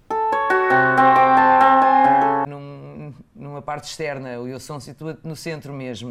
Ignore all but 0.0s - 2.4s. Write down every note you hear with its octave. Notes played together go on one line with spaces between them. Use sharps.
A4
C#5
F#4
C3
C4
D6
A5
C4
G#5
C#3
A4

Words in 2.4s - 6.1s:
num, numa parte externa e o som situa-te no centro mesmo,